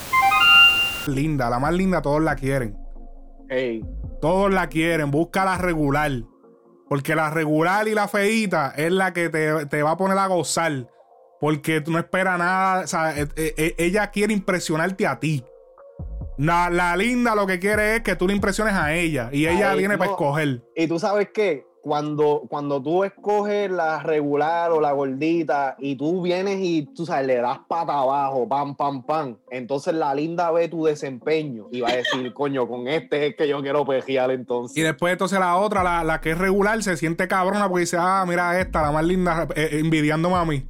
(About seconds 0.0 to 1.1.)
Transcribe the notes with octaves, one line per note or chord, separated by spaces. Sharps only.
C6
G5
D#6
F6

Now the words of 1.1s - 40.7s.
linda. La más linda todos la quieren. Ey, Todos la quieren. Busca la regular. Porque la regular y la feíta es la que te, te va a poner a gozar. Porque tú no esperas nada. O sea, eh, eh, ella quiere impresionarte a ti. La, la linda lo que quiere es que tú le impresiones a ella. Y ella Ay, viene para escoger. Y tú sabes qué, cuando, cuando tú escoges la regular o la gordita y tú vienes y tú sabes, le das pata abajo, pam, pam, pam, entonces la linda ve tu desempeño y va a decir, coño, con este es que yo quiero pejear Y entonces. después entonces la otra, la, la que es regular, se siente cabrona porque dice, ah, mira esta, la más linda, eh, eh, envidiándome a mí,